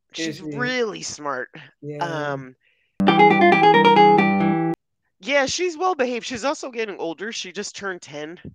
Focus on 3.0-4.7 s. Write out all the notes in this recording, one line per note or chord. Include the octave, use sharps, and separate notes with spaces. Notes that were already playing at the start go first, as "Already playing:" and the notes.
Already playing: G2
E3 G4
G#4
G2 G4
F4
E3 G4
G#4
G2 A#4
A#4
E3 G#4
G2 G4
E3